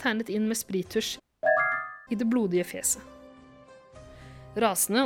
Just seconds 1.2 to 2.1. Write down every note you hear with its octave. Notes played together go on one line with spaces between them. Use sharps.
D#5 E5 F#5 G#6 A6
D6 D#6 F6 G#6 C7
D#6 A6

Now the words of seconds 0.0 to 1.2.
tegnet inn med sprittusj